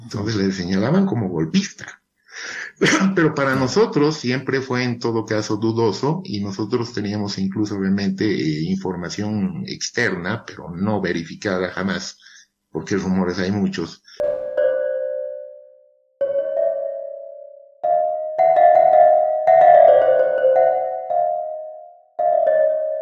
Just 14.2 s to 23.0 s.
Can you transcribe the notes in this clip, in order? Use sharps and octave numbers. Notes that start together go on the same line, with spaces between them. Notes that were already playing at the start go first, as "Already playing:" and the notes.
Already playing: C5 D5
C5 D5
C#5
C#5 D#5
D5 E5
D#5 F5
E5 F#5
D#5 F5
E5 F#5
D#5 F5
E5 F#5
D#5 F5
D5 E5
C5 D5
C5
C5
C5
E5 F#5
D#5 F5
D#5 F5
D5 E5
C#5 D#5